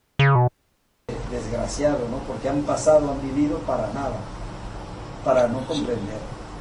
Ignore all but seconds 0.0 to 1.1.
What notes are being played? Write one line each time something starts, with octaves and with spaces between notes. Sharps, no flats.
C#3
B2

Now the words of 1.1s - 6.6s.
desgraciado, ¿no? Porque han pasado, han vivido para nada, para no comprender.